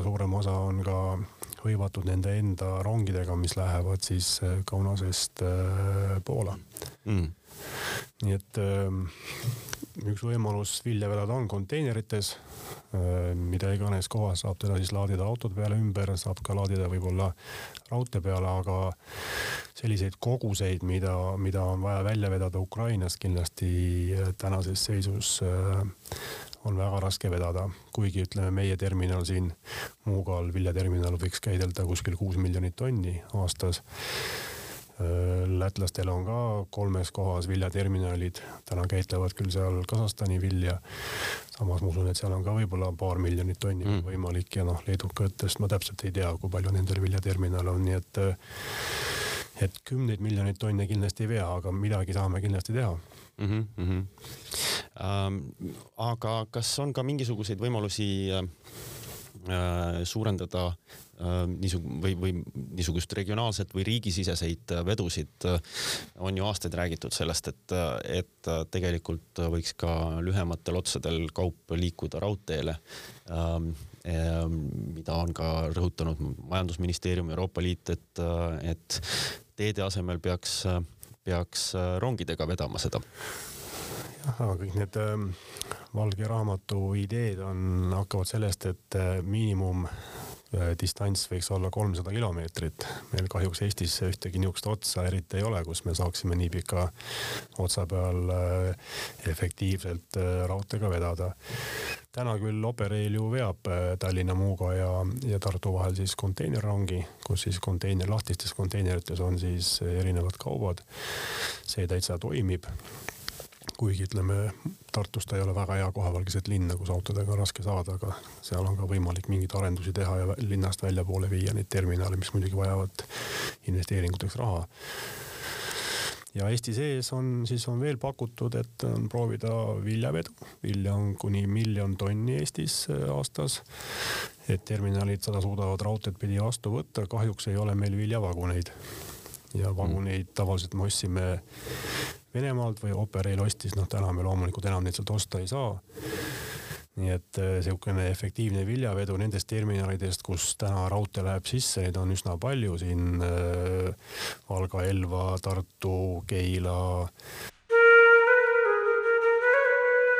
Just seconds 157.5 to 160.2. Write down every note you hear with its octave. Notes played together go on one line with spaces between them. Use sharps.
A#4
B4
A#4
G#4
A#4
A#4
A#4
B4
C#5
B4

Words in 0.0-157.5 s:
suurem osa on ka hõivatud nende enda rongidega, mis lähevad siis Kaunasest Poola mm nii et ähm, üks võimalus vilja vedada on konteinerites, äh, mida iganes kohas saab teda siis laadida autode peale ümber, saab ka laadida võib-olla raudtee peale, aga selliseid koguseid, mida, mida on vaja välja vedada Ukrainast kindlasti äh, tänases seisus äh, on väga raske vedada, kuigi ütleme, meie terminal siin, Muugal viljaterminal võiks käidelda kuskil kuus miljonit tonni aastas lätlastel on ka kolmes kohas viljaterminalid, täna käitlevad küll seal Kasahstani vilja. samas ma usun, et seal on ka võib-olla paar miljonit tonni mm. võimalik ja noh, leedukatest ma täpselt ei tea, kui palju nendel viljaterminal on, nii et. et kümneid miljoneid tonne kindlasti ei vea, aga midagi saame kindlasti teha mm. -hmm. Ähm, aga kas on ka mingisuguseid võimalusi Äh, suurendada äh, niisugune või, või niisugust regionaalset või riigisiseseid äh, vedusid. on ju aastaid räägitud sellest, et, et tegelikult võiks ka lühematel otsadel kaup liikuda raudteele. Ähm, mida on ka rõhutanud majandusministeerium, Euroopa Liit, et, et teede asemel peaks, peaks rongidega vedama seda. jah, aga kõik need ähm valge raamatu ideed on, hakkavad sellest, et äh, miinimum äh, distants võiks olla kolmsada kilomeetrit. meil kahjuks Eestis ühtegi niisugust otsa eriti ei ole, kus me saaksime nii pika otsa peal äh, efektiivselt raudteega vedada. täna küll Operail ju veab Tallinna, Muuga ja, ja Tartu vahel siis konteinerrongi, kus siis konteiner, lahtistes konteinerites on siis erinevad kaubad. see täitsa toimib kuigi ütleme, Tartust ei ole väga hea koha peal keset linna, kus autodega on raske saada, aga seal on ka võimalik mingeid arendusi teha ja linnast väljapoole viia neid terminale, mis muidugi vajavad investeeringuteks raha. ja Eesti sees on, siis on veel pakutud, et on proovida viljavedu. vilja on kuni miljon tonni Eestis äh, aastas. et terminalid seda suudavad raudteed pidi vastu võtta, kahjuks ei ole meil viljavaguneid ja vaguneid tavaliselt me ostsime Venemaalt või Operail ostis, noh täna me loomulikult enam neid sealt osta ei saa. nii et äh, sihukene efektiivne viljavedu nendest terminalidest, kus täna raudtee läheb sisse, neid on üsna palju siin äh, Valga, Elva, Tartu, Keila,